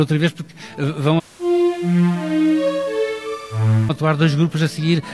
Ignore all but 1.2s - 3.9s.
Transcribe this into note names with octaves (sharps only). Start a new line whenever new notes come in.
F4
F3
D#4
C#5
A4
D6
A2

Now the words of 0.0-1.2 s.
outra vez porque eh, vão